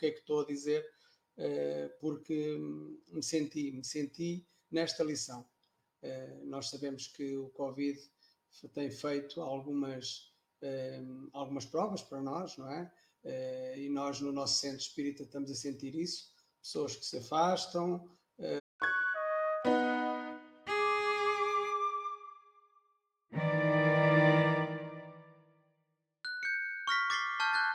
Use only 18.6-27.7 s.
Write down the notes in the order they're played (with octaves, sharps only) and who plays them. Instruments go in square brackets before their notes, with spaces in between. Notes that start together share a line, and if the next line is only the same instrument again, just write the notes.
[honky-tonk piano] C#6 G#6 [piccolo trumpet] F#6
[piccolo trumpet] D#5
[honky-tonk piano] B3 D#4 [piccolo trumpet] F#5
[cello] G#4 [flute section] D6
[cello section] D#3 E3 D5
[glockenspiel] F#6
G6 C#7
C#6 F6 A#6 B6
D6 A6 B6 C7 G7
A5 C#6 F6 G6
F#6 G6 A6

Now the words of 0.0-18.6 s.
que é que estou a dizer, porque me senti, me senti nesta lição. Nós sabemos que o Covid tem feito algumas, eh, algumas provas para nós, não é? E nós, no nosso centro espírita, estamos a sentir isso. Pessoas que se afastam,